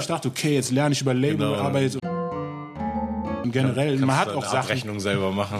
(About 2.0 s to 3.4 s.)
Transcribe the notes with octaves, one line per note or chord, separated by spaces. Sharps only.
F3 B4 F5 C6
D3 A#5 D6
D#2 A3 G5 G#5
G#3 C5 A5
C#4 E4 A#4 D6